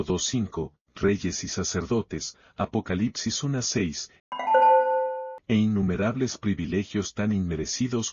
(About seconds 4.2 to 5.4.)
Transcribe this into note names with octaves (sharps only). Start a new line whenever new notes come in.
B5
F5
A5
C5
A5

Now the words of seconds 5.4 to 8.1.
e innumerables privilegios tan inmerecidos